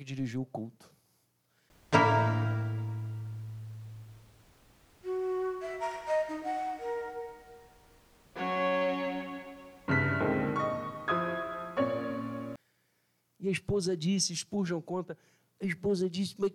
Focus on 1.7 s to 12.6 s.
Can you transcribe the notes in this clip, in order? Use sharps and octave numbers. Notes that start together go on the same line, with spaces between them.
A2 A#3 E4 A#4
F#4
E5
A#5
D#5
D#4
F#5
A#4
F#3 C#4 C#5
G2 C#3 E4 B6
D#2 A#2 D3 D#3 G#3 C4
D#5 C#6
F3 E4 D#6 G#6
A#2 C#4 C#5 D5 C#6